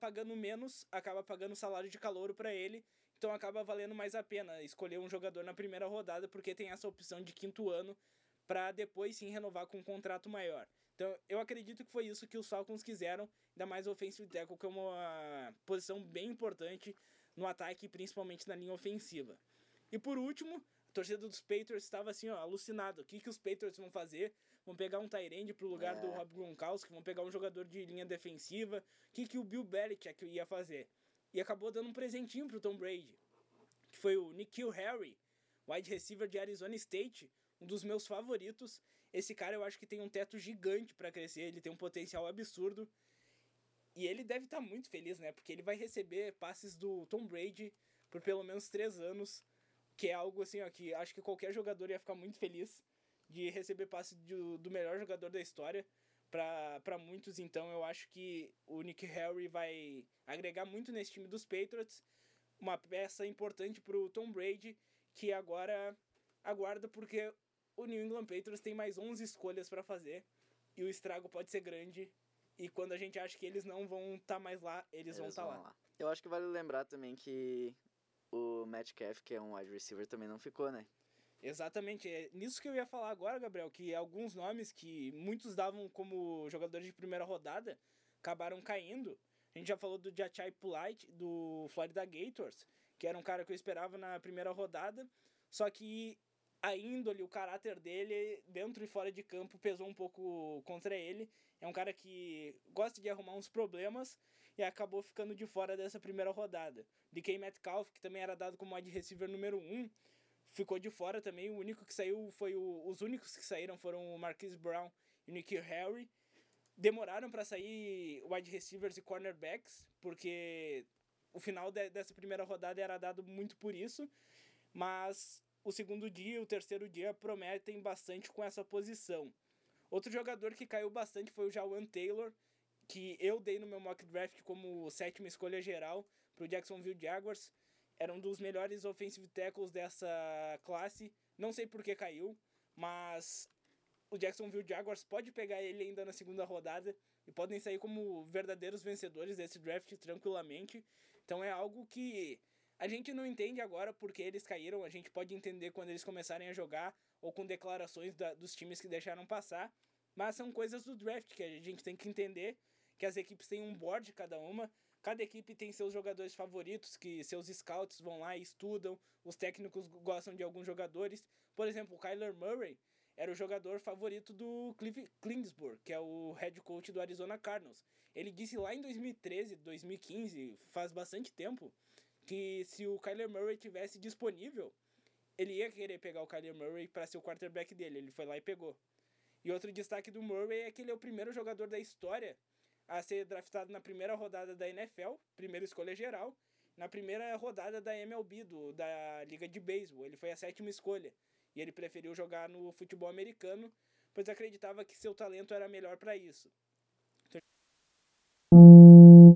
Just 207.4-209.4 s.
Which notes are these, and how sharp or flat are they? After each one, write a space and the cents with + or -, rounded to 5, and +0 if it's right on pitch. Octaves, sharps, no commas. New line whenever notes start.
F3 -35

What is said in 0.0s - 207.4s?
pagando menos, acaba pagando salário de calouro para ele, então acaba valendo mais a pena escolher um jogador na primeira rodada, porque tem essa opção de quinto ano para depois sim renovar com um contrato maior. Então, eu acredito que foi isso que os Falcons quiseram, ainda mais o offensive tackle, que é uma posição bem importante no ataque, principalmente na linha ofensiva. E por último, a torcida dos Patriots estava assim, ó, alucinado. O que, que os Patriots vão fazer? Vão pegar um Tyrande pro lugar é. do Rob Gronkowski, vão pegar um jogador de linha defensiva. O que, que o Bill Belichick ia fazer? E acabou dando um presentinho pro Tom Brady, que foi o Nikhil Harry, wide receiver de Arizona State, um dos meus favoritos. Esse cara eu acho que tem um teto gigante para crescer, ele tem um potencial absurdo. E ele deve estar tá muito feliz, né? Porque ele vai receber passes do Tom Brady por pelo menos três anos, que é algo assim, ó, que acho que qualquer jogador ia ficar muito feliz de receber passe do, do melhor jogador da história para muitos. Então eu acho que o Nick Harry vai agregar muito nesse time dos Patriots. Uma peça importante para o Tom Brady, que agora aguarda porque o New England Patriots tem mais 11 escolhas para fazer e o estrago pode ser grande. E quando a gente acha que eles não vão estar tá mais lá, eles, eles vão estar tá lá. lá. Eu acho que vale lembrar também que o Metcalf, que é um wide receiver, também não ficou, né? Exatamente, é nisso que eu ia falar agora, Gabriel, que alguns nomes que muitos davam como jogadores de primeira rodada acabaram caindo. A gente já falou do Jachai Polite, do Florida Gators, que era um cara que eu esperava na primeira rodada, só que a índole, o caráter dele, dentro e fora de campo, pesou um pouco contra ele. É um cara que gosta de arrumar uns problemas e acabou ficando de fora dessa primeira rodada. DK Metcalf, que também era dado como wide receiver número 1, um, ficou de fora também. O único que saiu foi o, os únicos que saíram foram o Marquise Brown e o Nicky Harry. Demoraram para sair wide receivers e cornerbacks, porque o final de, dessa primeira rodada era dado muito por isso. Mas o segundo dia e o terceiro dia prometem bastante com essa posição. Outro jogador que caiu bastante foi o Jawan Taylor, que eu dei no meu mock draft como sétima escolha geral para o Jacksonville Jaguars. Era um dos melhores offensive tackles dessa classe. Não sei por que caiu, mas o Jacksonville Jaguars pode pegar ele ainda na segunda rodada e podem sair como verdadeiros vencedores desse draft tranquilamente. Então é algo que a gente não entende agora porque eles caíram, a gente pode entender quando eles começarem a jogar ou com declarações da, dos times que deixaram passar, mas são coisas do draft que a gente tem que entender que as equipes têm um board cada uma, cada equipe tem seus jogadores favoritos, que seus scouts vão lá e estudam, os técnicos gostam de alguns jogadores. Por exemplo, o Kyler Murray era o jogador favorito do Cliff Klingsburg, que é o head coach do Arizona Cardinals. Ele disse lá em 2013, 2015, faz bastante tempo, que se o Kyler Murray tivesse disponível, ele ia querer pegar o Kyler Murray para ser o quarterback dele. Ele foi lá e pegou. E outro destaque do Murray é que ele é o primeiro jogador da história a ser draftado na primeira rodada da NFL, primeira escolha geral, na primeira rodada da MLB, do, da Liga de Beisebol. Ele foi a sétima escolha. E ele preferiu jogar no futebol americano, pois acreditava que seu talento era melhor para isso. Então